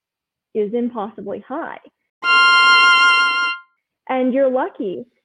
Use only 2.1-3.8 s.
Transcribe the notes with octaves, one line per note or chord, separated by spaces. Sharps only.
C6 F6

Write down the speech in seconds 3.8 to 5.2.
And you're lucky